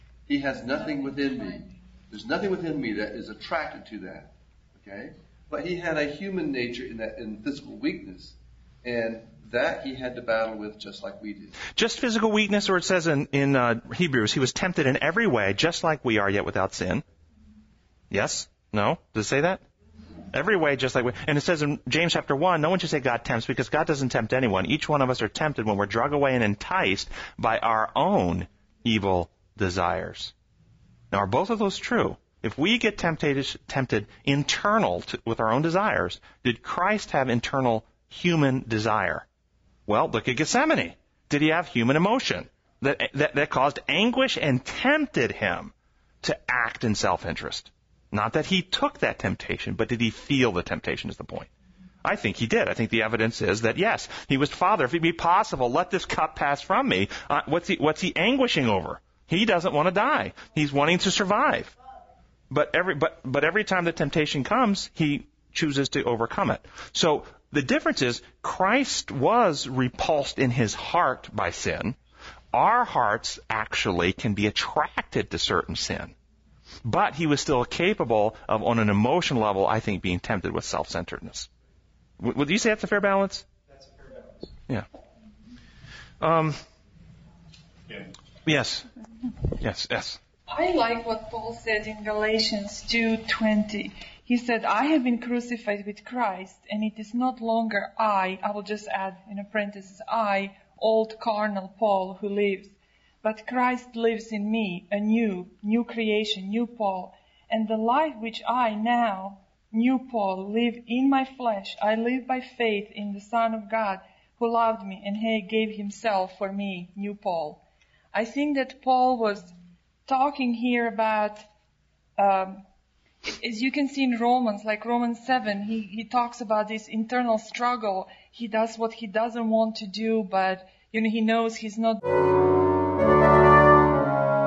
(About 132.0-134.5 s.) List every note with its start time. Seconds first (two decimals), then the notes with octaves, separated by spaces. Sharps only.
132.03 F#2 D3 F#3 B4
132.96 D2 D3 F#3 A3 D4 C#5
133.08 D5
133.21 E5
133.32 E5
133.43 D5
133.90 C#3 G#3 C#4